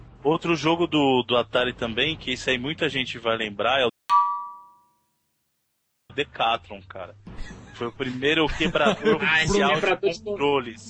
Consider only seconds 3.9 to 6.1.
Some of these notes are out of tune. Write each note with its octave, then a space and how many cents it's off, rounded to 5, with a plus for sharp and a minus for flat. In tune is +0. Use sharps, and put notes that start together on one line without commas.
B5 -40 D6 -25